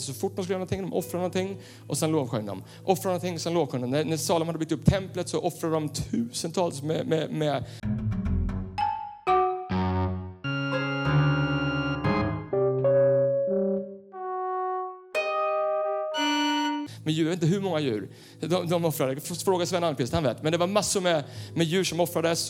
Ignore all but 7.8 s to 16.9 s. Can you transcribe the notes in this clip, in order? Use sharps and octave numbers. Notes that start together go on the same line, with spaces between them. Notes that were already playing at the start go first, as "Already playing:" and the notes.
G#2 B2
A2
F#3 G#3
E1 F#3
F#2
G#5 A5
F#4 F#5 D6
F#2
C#3 F6
G#4 C5 C6
D2 D3
D#1 G#2 G#4 C6
C3 G4 D5
C#5
G3
F#4
G4 D#5
G4
D4 A#5 F#6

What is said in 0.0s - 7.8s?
Så fort man skulle göra någonting, de offrade någonting och sen lovsjöng de. Offrade någonting och sen lovsjöng de. När, när Salomon hade byggt upp templet så offrade de tusentals med, med, med,